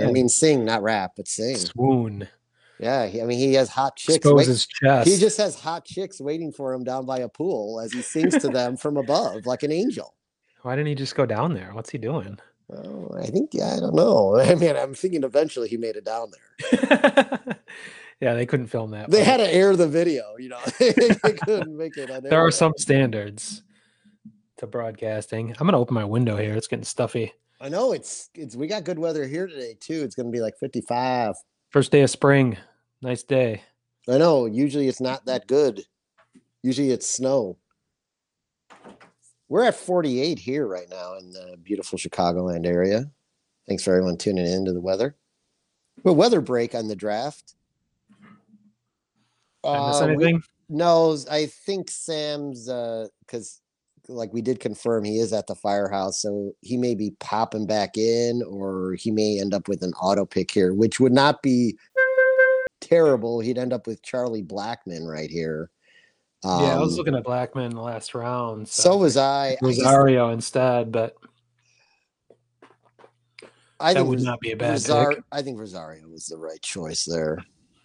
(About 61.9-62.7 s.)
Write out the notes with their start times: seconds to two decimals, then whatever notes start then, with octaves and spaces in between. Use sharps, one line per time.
61.97 C5
62.17 C5
62.38 C5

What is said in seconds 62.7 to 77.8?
terrible. He'd end up with Charlie Blackmon right here. Yeah, I was Um, looking at Blackmon in the last round. So was I. I, Rosario instead, but I that would not be a bad Rosar- pick. I think Rosario was the right choice there.